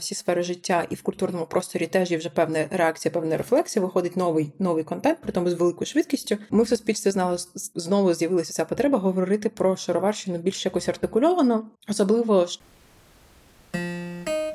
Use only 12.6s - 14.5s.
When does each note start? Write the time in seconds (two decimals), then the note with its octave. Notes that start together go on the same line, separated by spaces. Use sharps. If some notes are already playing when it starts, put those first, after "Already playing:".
13.74 F3
14.27 D#4